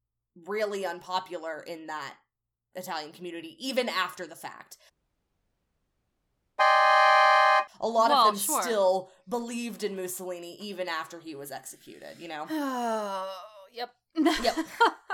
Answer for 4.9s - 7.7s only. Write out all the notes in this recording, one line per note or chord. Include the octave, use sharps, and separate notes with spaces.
D5 D#5 G5 G#5 C6